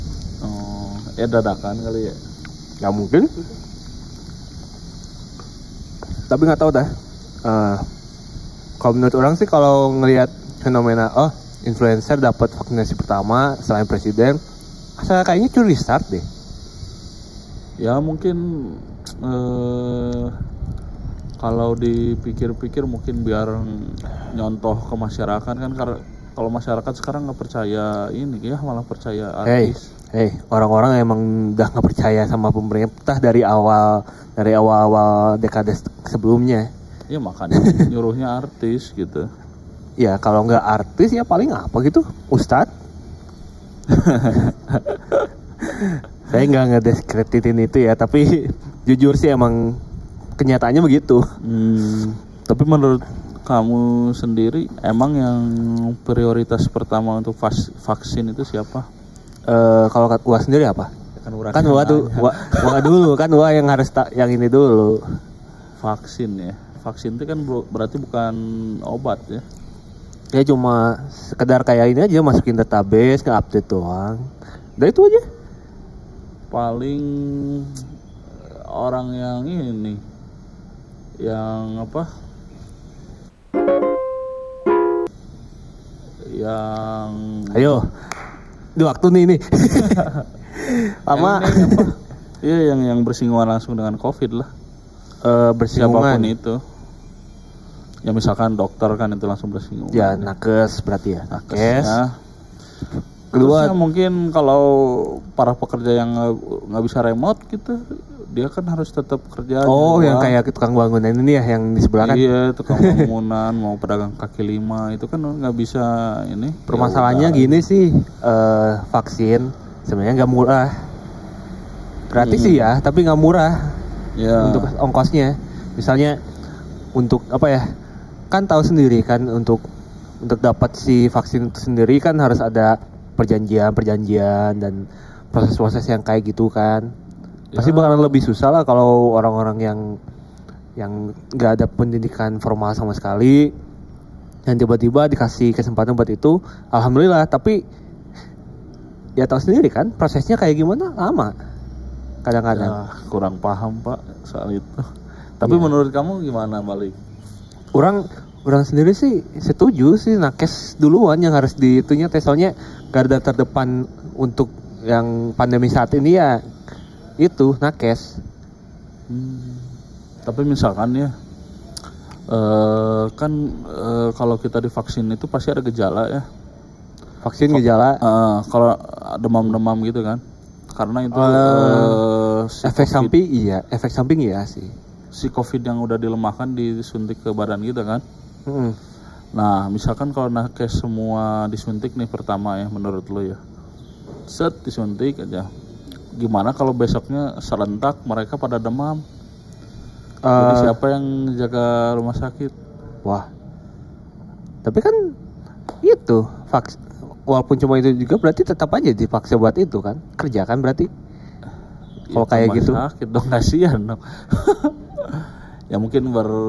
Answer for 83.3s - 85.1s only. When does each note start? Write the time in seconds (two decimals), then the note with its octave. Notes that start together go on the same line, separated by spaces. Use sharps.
83.54 D4 F4 G#4 C5
83.68 C#5
83.82 C5
84.66 F4 G#4 B4